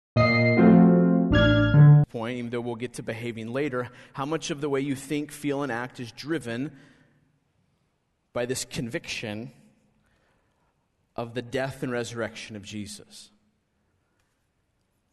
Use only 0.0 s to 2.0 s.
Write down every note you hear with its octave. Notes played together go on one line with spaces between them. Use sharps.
A#2 D#5 C7
F3 A3 C4 F4 F#4
A1 D4 F6 G#6
D3